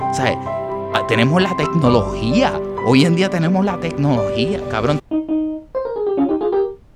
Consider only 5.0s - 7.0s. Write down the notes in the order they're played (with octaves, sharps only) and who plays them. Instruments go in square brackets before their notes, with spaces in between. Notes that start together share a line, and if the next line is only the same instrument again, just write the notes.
[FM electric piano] D#4
D#4
C5
A#4
G#4
G4
C#4 F4
D#4 G4
F4 G#4
G4 A#4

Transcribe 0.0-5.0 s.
¿sabes? Ah, Tenemos la tecnología. Hoy en día tenemos la tecnología, cabrón.